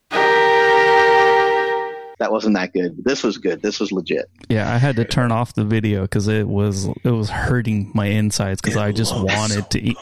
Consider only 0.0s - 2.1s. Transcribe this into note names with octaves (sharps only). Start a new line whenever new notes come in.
G4 A#4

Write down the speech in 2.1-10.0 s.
That wasn't that good. This was good. This was legit. Yeah, I had to turn off the video because it was it was hurting my insides because I just wanted so to eat.